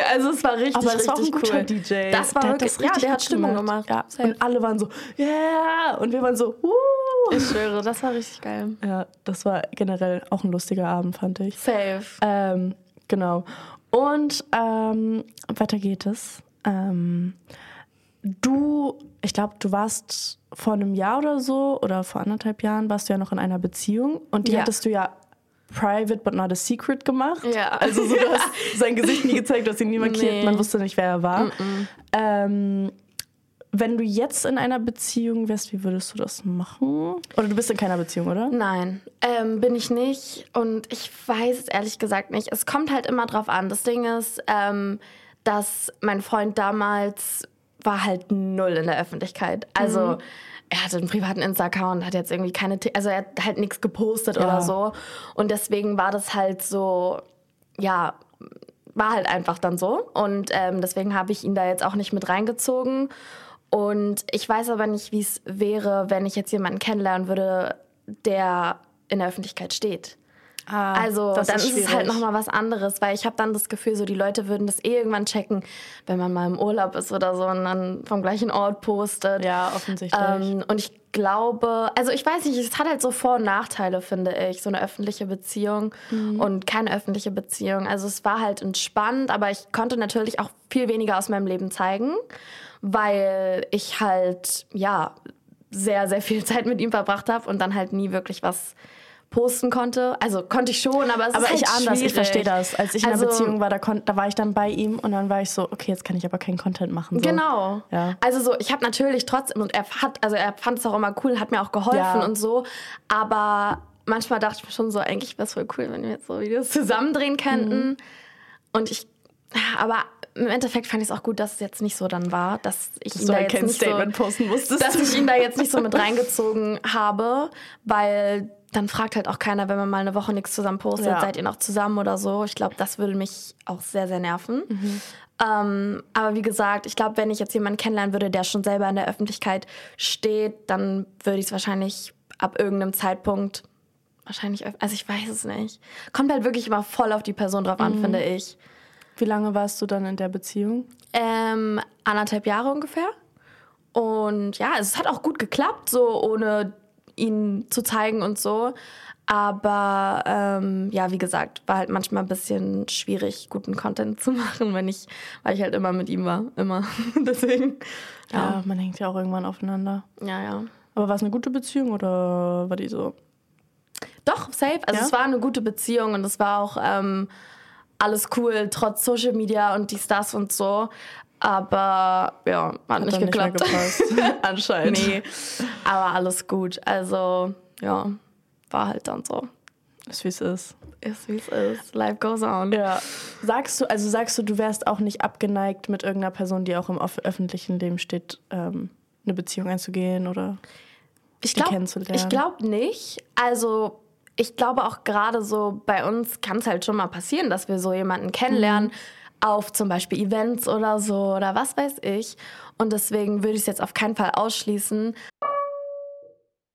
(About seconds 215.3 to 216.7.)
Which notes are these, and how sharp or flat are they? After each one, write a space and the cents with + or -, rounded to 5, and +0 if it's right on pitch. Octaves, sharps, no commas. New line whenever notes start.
C#5 +45